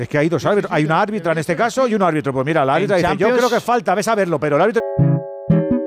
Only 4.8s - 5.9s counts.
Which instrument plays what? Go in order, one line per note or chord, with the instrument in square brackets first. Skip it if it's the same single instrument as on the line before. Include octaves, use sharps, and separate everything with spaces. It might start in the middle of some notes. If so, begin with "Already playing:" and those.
Already playing: [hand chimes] G4 C#5 E5 G#5
[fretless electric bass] C#3 E3
[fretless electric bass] E3 G#3 [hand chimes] D#4 G4 C#5
[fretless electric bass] B3